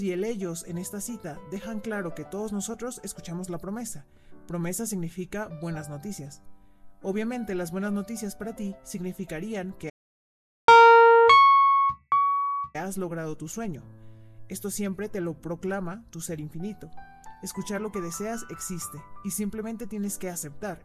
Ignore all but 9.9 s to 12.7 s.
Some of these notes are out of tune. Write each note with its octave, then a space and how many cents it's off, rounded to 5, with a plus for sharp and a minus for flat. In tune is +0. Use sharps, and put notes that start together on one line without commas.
A#4 -15
C#6 -10
C#6 +25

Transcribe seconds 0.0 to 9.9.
y el ellos en esta cita dejan claro que todos nosotros escuchamos la promesa. Promesa significa buenas noticias. Obviamente las buenas noticias para ti significarían que